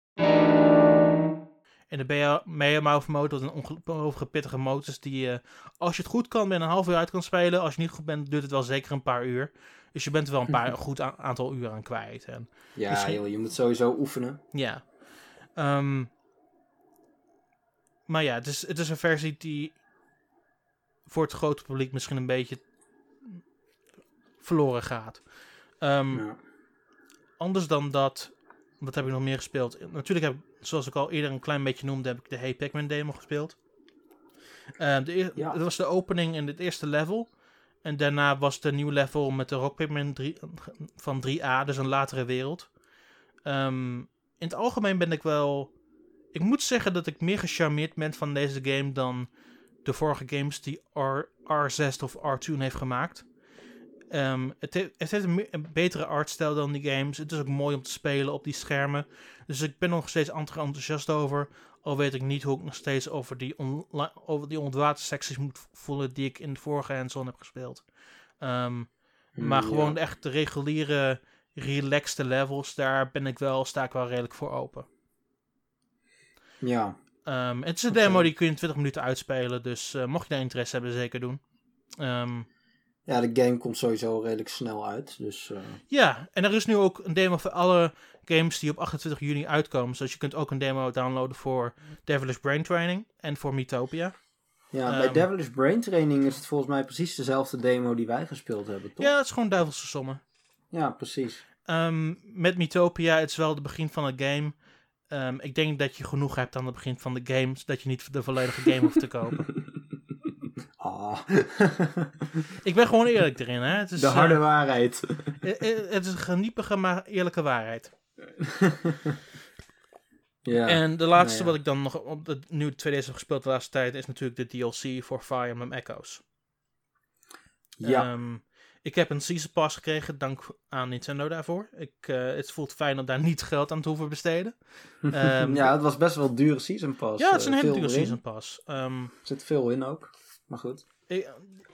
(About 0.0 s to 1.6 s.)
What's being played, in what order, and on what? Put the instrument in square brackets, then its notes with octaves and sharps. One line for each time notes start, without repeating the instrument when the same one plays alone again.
[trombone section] D2 G3 D4 [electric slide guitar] E3 D#4